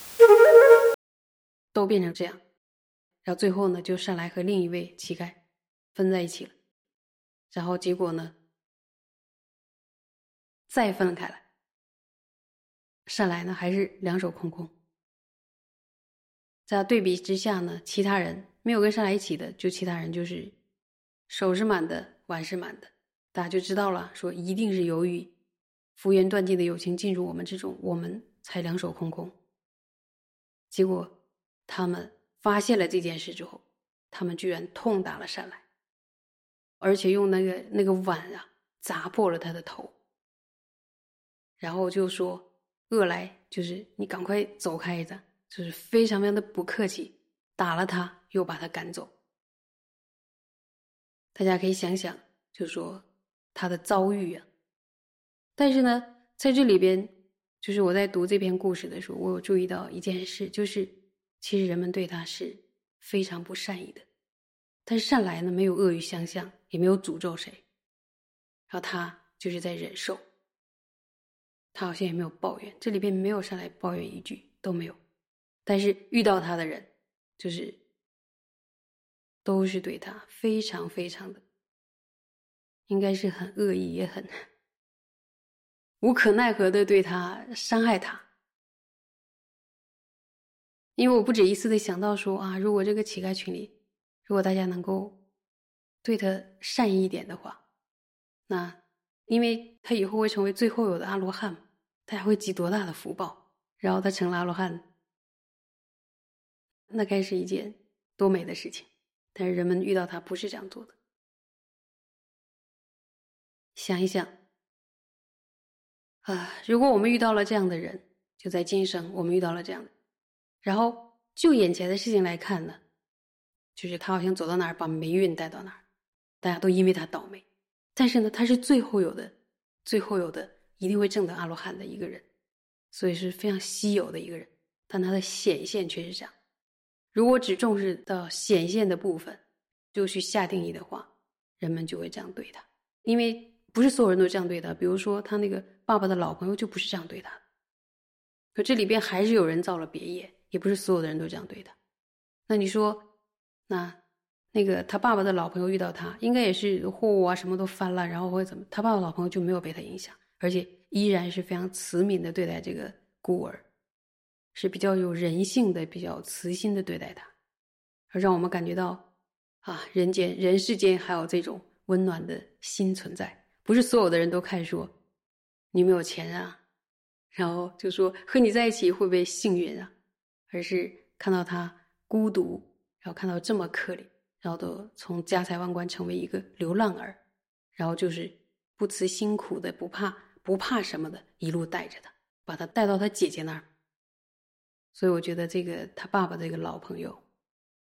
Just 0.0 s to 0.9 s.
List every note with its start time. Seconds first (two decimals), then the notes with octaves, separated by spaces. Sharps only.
0.20 A#4
0.28 G#4
0.37 A#4
0.45 D#5
0.54 A#4
0.62 C#5
0.69 A#4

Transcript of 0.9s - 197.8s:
都变成这样，然后最后呢，就善来和另一位乞丐分在一起了。然后结果呢，再分开来，善来呢还是两手空空。在对比之下呢，其他人没有跟上来一起的，就其他人就是手是满的，碗是满的，大家就知道了，说一定是由于福缘断尽的友情进入我们之中，我们才两手空空。结果他们发现了这件事之后，他们居然痛打了善来，而且用那个那个碗啊砸破了他的头，然后就说：“恶来，就是你赶快走开的。”就是非常非常的不客气，打了他，又把他赶走。大家可以想想，就说他的遭遇啊。但是呢，在这里边，就是我在读这篇故事的时候，我有注意到一件事，就是其实人们对他是非常不善意的，但是善来呢，没有恶语相向，也没有诅咒谁，然后他就是在忍受，他好像也没有抱怨，这里边没有上来抱怨一句都没有。但是遇到他的人，就是都是对他非常非常的，应该是很恶意，也很无可奈何的对他伤害他。因为我不止一次的想到说啊，如果这个乞丐群里，如果大家能够对他善意一点的话，那因为他以后会成为最后有的阿罗汉，他还会积多大的福报，然后他成了阿罗汉。那该是一件多美的事情，但是人们遇到他不是这样做的。想一想，啊，如果我们遇到了这样的人，就在今生我们遇到了这样的，然后就眼前的事情来看呢，就是他好像走到哪儿把霉运带到哪儿，大家都因为他倒霉，但是呢，他是最后有的，最后有的一定会证得阿罗汉的一个人，所以是非常稀有的一个人，但他的显现却是这样。如果只重视到显现的部分，就去下定义的话，人们就会这样对他。因为不是所有人都这样对他。比如说，他那个爸爸的老朋友就不是这样对他。可这里边还是有人造了别业，也不是所有的人都这样对他。那你说，那那个他爸爸的老朋友遇到他，应该也是货物啊什么都翻了，然后或者怎么，他爸爸老朋友就没有被他影响，而且依然是非常慈悯的对待这个孤儿。是比较有人性的、比较慈心的对待他，而让我们感觉到啊，人间人世间还有这种温暖的心存在。不是所有的人都看说你没有钱啊，然后就说和你在一起会不会幸运啊，而是看到他孤独，然后看到这么可怜，然后都从家财万贯成为一个流浪儿，然后就是不辞辛苦的、不怕不怕什么的，一路带着他，把他带到他姐姐那儿。所以我觉得这个他爸爸这个老朋友，